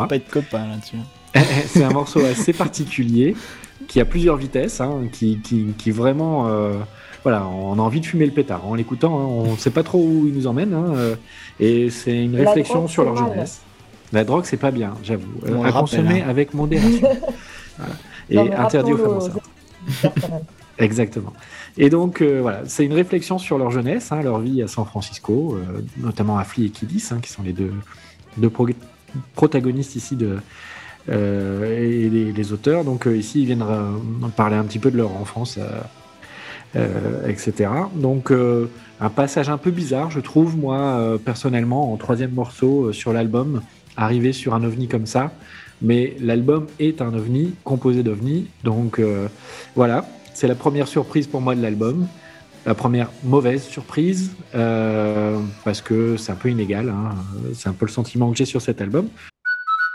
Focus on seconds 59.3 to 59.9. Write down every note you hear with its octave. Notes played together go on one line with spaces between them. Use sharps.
F#6
E6
F#6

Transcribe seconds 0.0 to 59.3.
va pas être copains là-dessus. c'est un morceau assez particulier qui a plusieurs vitesses, hein, qui, qui, qui vraiment, euh, voilà, on a envie de fumer le pétard en l'écoutant. hein, on ne sait pas trop où il nous emmène, hein, euh, et c'est une La réflexion sur leur jeunesse. La drogue, c'est pas bien, j'avoue. Euh, On à consommer hein. avec modération. Voilà. Et interdit aux femmes enceintes. Exactement. Et donc, euh, voilà, c'est une réflexion sur leur jeunesse, hein, leur vie à San Francisco, euh, notamment Affli et Kiddis, hein, qui sont les deux, deux pro- protagonistes ici euh, et les, les auteurs. Donc, euh, ici, ils viennent parler un petit peu de leur enfance, etc. Donc, un passage un peu bizarre, je trouve, moi, personnellement, en troisième morceau sur l'album, arriver sur un ovni comme ça. Mais l'album est un ovni, composé d'ovnis. Donc, voilà, c'est la première surprise pour moi de l'album. La première mauvaise surprise, euh, parce que c'est un peu inégal. hein. C'est un peu le sentiment que j'ai sur cet album.